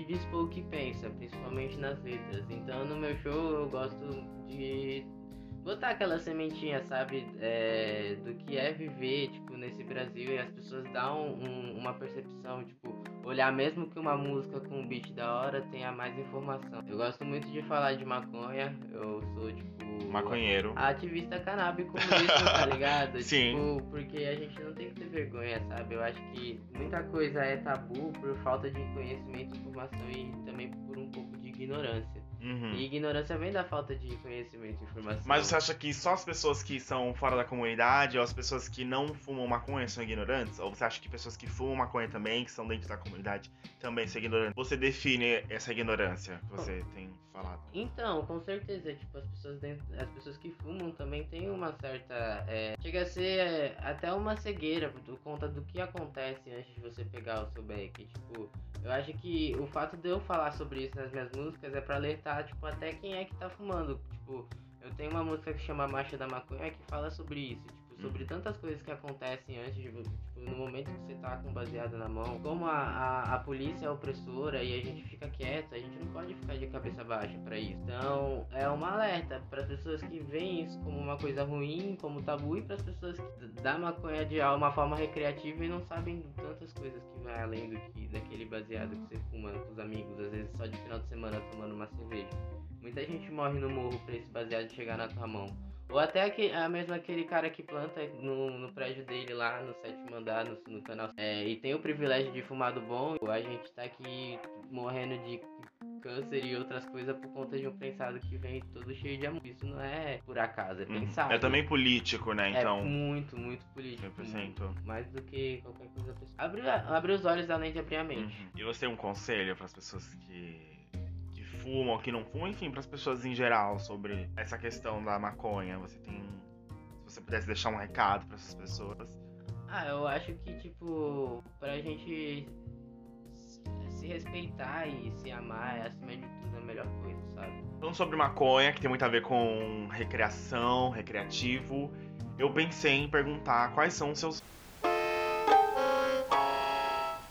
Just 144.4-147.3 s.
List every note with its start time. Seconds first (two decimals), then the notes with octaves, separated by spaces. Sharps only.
144.84 F4 A4 D#5
145.47 G#4 A4 G5
145.76 C4 C#4
146.31 C#3 E5 G#5 A#5 C#6